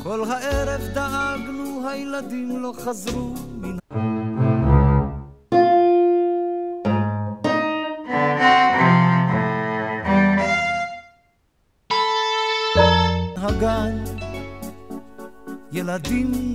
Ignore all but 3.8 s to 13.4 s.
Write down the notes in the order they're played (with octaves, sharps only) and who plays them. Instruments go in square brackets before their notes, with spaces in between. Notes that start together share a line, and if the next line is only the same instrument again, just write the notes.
[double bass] A2
A2 C3
C#2
[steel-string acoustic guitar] F4
G#2
D#4
[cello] D3 B3
C4 F#4
C3 F3
A2
E2 G3
F5
[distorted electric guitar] A4 [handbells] B5
[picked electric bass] F2 [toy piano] A#4 D5 A#5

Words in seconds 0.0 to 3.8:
כל הערב דאגנו, הילדים לא חזרו מן